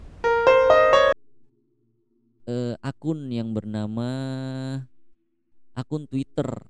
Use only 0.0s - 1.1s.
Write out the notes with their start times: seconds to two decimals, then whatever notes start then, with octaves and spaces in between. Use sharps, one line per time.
0.24 A#4
0.47 C5
0.70 D#5
0.93 C#5